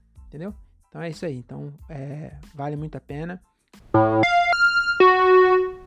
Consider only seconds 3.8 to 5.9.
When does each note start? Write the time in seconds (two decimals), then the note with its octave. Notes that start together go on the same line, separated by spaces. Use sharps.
3.94 A2
4.23 F5
4.53 F6
5.00 F#4